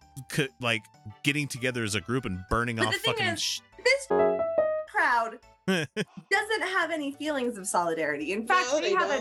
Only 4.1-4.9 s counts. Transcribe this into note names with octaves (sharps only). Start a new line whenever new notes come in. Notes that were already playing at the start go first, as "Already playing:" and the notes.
Already playing: F#2 G#4
E5
E5
D#5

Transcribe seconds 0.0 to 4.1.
c- like getting together as a group and burning But off the thing fucking is- sh- This